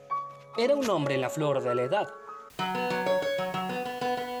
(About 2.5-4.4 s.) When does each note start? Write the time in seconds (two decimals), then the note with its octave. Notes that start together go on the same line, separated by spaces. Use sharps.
2.59 F#3
2.75 B3
2.90 F#3
3.06 C#5
3.22 C#5
3.38 F#3
3.54 F#3
3.69 B3
3.85 B3
4.01 B3
4.17 B3